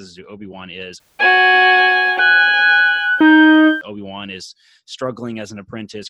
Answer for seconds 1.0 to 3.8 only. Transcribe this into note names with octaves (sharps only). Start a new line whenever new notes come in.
F#4 G#5
G#5 F#6
D#4 G6